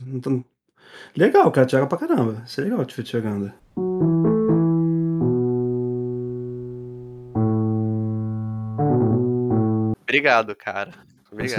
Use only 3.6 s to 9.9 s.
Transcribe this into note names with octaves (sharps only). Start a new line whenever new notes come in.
F#3
E3
A3
E3
B2
A2
D3
B2
A2
B2
A2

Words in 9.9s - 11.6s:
Obrigado, cara. É Obrigado.